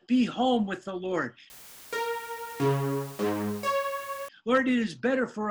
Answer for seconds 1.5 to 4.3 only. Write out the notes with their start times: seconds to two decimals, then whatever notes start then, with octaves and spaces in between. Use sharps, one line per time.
1.93 A#4
2.60 C#3
3.19 G#2
3.63 C#5